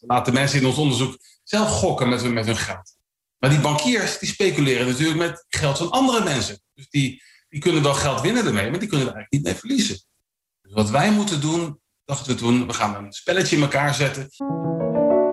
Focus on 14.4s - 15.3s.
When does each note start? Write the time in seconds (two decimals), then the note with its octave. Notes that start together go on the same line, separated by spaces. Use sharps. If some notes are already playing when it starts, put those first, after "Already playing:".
Already playing: C#4
14.49 E3
14.64 E3
14.80 A#3 C#5
14.95 D4 D5
15.10 F#4 E5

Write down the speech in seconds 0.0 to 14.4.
We laten mensen in ons onderzoek zelf gokken met hun, met hun geld. Maar die bankiers die speculeren natuurlijk met geld van andere mensen. Dus die, die kunnen wel geld winnen ermee, maar die kunnen er eigenlijk niet mee verliezen. Dus wat wij moeten doen, dachten we toen, we gaan een spelletje in elkaar zetten